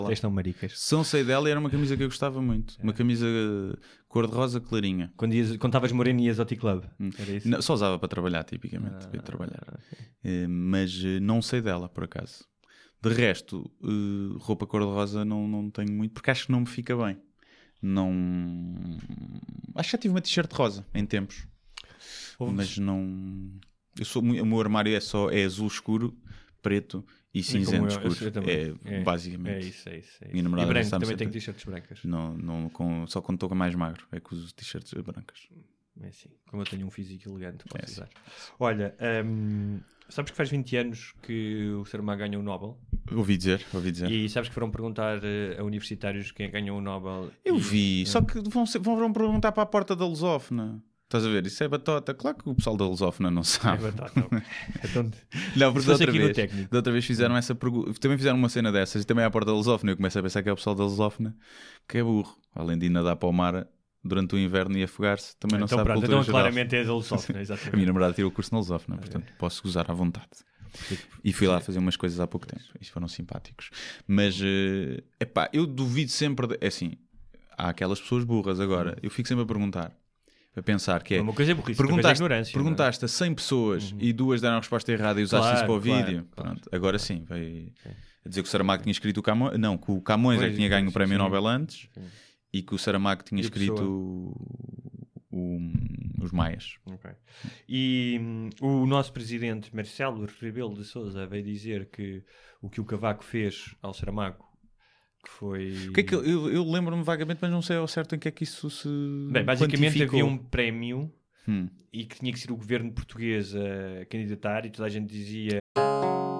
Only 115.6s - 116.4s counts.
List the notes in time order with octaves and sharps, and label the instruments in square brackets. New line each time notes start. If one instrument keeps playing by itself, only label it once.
[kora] C#3 [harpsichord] G#3
[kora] F#3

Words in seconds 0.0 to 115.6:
Estas são maricas. Se não sei dela, era uma camisa que eu gostava muito. É. Uma camisa cor-de-rosa clarinha. Quando, estavas moreno ias ao T-Club. Hum. Era isso? Não, só usava para trabalhar, tipicamente, para ir trabalhar. Eh, mas eh, não sei dela, por acaso. De resto, eh, roupa cor-de-rosa não, não tenho muito, porque acho que não me fica bem. Não. Acho que já tive uma t-shirt rosa em tempos. Houve- Mas não. Eu sou, o meu armário é só é azul escuro, preto e cinzento escuro. também. é, É, basicamente. É isso, é isso. É isso. Minha namorada e branco, também sempre. tenho t-shirts brancas. Não, não, com, só quando estou mais magro é que uso t-shirts brancas. É assim. Como eu tenho um físico elegante, posso É assim. usar. Olha, hum, sabes que faz 20 anos que o Saramago ganhou o Nobel? Ouvi dizer, ouvi dizer. E sabes que foram perguntar eh, a universitários quem ganhou o Nobel? Eu E- vi, só que vão, ser- vão, perguntar para a porta da lusófona. Estás a ver? Isso é batota. Claro que o pessoal da lusófona não É sabe. batata, não. Então, Não, porque da outra, vez, da outra vez fizeram essa pergunta. Também fizeram uma cena dessas e também à porta da lusófona. Eu começo a pensar que é o pessoal da lusófona que é burro. Além de ir nadar para o mar durante o inverno e afogar-se, também não então sabe pronto, cultura então claramente é da Lusófona, A minha exatamente. namorada tirou o curso na lusófona, portanto posso gozar à vontade. E fui lá fazer umas coisas há pouco tempo. Isso foram simpáticos. Mas, é epá, eu duvido sempre. De... É assim, há aquelas pessoas burras agora. Eu fico sempre a perguntar. A pensar que é. Uma coisa é burrice, coisa é Perguntaste, é? perguntaste a 100 pessoas e duas deram a resposta errada e usaste Claro, isso para o claro, vídeo. claro. Pronto, agora sim, vai a dizer que o Saramago tinha escrito o Camões. Não, que o Camões é que Pois, tinha ganho o sim, prémio sim. Nobel antes e que o Saramago tinha E escrito o- os Maias. Ok. E hum, o nosso presidente Marcelo Rebelo de Souza veio dizer que o que o Cavaco fez ao Saramago que foi O que é que eu, eu- lembro-me vagamente, mas não sei ao certo em que é que isso se. Bem, basicamente quantificou. havia um prémio Hum. e que tinha que ser o governo português a candidatar e toda a gente dizia